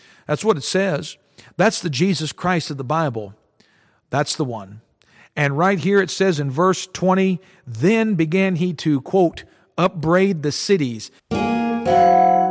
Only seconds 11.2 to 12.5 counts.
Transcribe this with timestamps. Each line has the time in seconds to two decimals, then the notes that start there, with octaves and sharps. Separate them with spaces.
11.31 A#3 G#4
11.85 F#3 E4 C5 F5 F#5